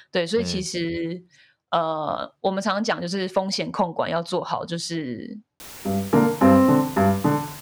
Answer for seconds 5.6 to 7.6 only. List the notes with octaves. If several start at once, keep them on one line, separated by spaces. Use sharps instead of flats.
G2
D3 A#3
G2 C4
D3
G2
D3